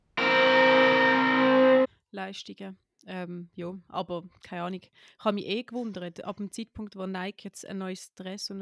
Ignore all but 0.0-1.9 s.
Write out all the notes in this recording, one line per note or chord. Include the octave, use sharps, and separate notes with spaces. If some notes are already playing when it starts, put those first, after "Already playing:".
C4 A#4